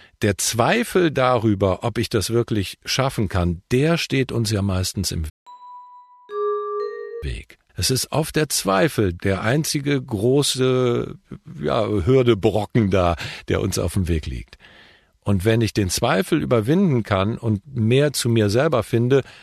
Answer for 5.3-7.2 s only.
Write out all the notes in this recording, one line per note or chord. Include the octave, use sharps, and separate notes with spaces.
B5
G#4 D6
A#4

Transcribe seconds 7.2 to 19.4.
Weg. Es ist oft der Zweifel, der einzige große ja, Hürdebrocken da, der uns auf dem Weg liegt. Und wenn ich den Zweifel überwinden kann und mehr zu mir selber finde,